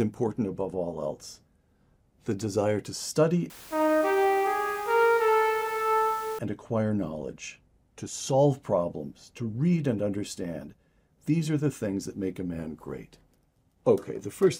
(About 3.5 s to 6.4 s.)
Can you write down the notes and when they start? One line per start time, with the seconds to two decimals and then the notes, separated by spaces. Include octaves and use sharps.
3.72 D#4
4.03 G4
4.45 G#4
4.87 A#4
5.19 A4
5.64 A4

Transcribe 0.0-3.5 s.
important above all else. The desire to study